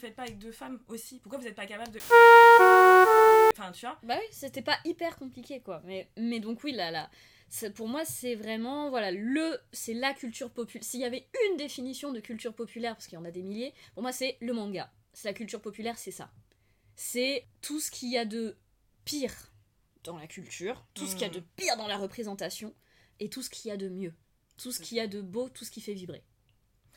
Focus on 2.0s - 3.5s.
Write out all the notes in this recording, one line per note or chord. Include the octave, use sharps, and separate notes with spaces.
A#4
F#4
A4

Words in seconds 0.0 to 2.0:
faites pas avec deux femmes aussi? Pourquoi vous êtes pas capable de.